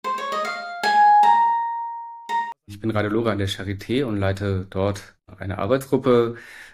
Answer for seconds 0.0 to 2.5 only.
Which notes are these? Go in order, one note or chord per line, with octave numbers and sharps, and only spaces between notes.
C5
C#5
D#5
F5
G#5
A#5
A#5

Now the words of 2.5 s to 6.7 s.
Ich bin Radiologe an der Charité und leite dort eine Arbeitsgruppe.